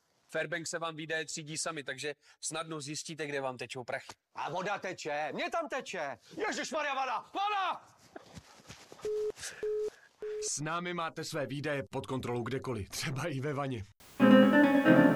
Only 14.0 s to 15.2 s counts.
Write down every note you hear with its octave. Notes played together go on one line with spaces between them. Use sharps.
B2 G#3 C4 C#4
C4
C#4
D4
C#4
C#4
E2 C#3 F3 A3 C4 D#4
D4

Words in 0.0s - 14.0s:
Fairbank se vám výdaje třídí sami, takže snadno zjistíte, kde vám tečou prachy. A voda teče, mě tam teče. Ježiš Maria, voda, voda! S námi máte své výdaje pod kontrolou kdekoliv, třeba i ve vaně.